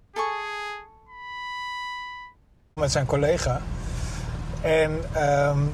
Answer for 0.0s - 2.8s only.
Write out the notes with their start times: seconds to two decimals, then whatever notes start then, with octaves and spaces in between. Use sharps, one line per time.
0.16 G#4 A4 G#5 C#6
1.09 B5